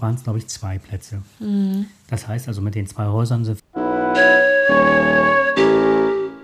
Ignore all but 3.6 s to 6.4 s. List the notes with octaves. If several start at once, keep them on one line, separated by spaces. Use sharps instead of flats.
B1 E4 B4 F#5
C#5
D#1 C#6
A1 A3 G4 A#4 G#5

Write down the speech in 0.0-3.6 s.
waren es, glaube ich, zwei Plätze. Das heißt also, mit den zwei Häusern sind